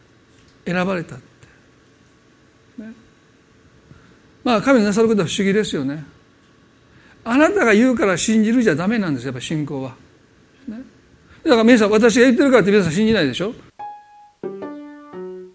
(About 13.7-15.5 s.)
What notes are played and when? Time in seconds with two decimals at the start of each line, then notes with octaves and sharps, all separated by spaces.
13.79 G#5
14.43 G3
14.62 D4
15.13 F#3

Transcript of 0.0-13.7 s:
選ばれたって、ね、まあ神のなさることは不思議ですよね。あなたが言うから信じるじゃダメなんですやっぱ信仰は、ね、だから皆さん私が言ってるからって皆さん信じないでしょ。